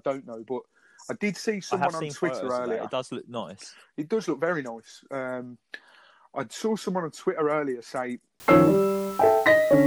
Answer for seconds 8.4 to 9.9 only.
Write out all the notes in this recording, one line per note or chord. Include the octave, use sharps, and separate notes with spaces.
F#2 D#3 F3 C#5 E6 C7
G3
A4 E5 G5
D#5 A#6 B6
D3 C#4